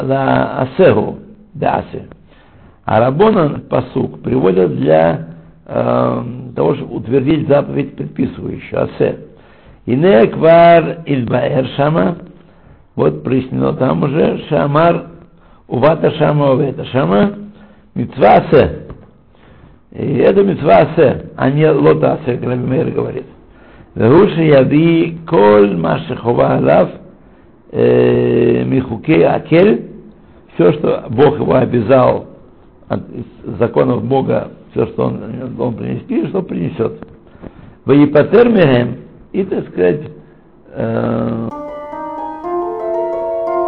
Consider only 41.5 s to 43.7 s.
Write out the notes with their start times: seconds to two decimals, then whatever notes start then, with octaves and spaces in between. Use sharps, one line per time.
41.51 D4
41.68 B5
41.92 D#4
42.18 G#5
42.44 F4
42.62 A4
42.79 E5
42.94 A#4
43.13 C#5
43.47 F4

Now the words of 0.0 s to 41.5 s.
ла асеху, да асе. А Рабонан посук приводят для э, того, чтобы утвердить заповедь предписывающую, асе. Ине квар Ильбаэр Шама, вот прояснено там уже, Шамар Увата Шама Увета Шама, Мицвасе. И это Мицвасе, а не Лотасе, как Рабимейр говорит. Вегуши яви коль машехова алав михуке акель, все, что Бог его обязал от законов Бога, все, что он должен принести, что принесет. Ваипатер мехем, и, так сказать,